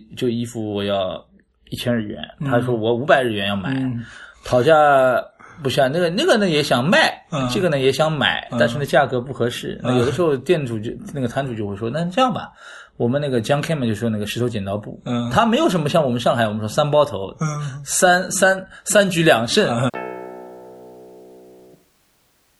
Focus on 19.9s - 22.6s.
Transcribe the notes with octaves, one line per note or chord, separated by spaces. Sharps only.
B1 A4 G#5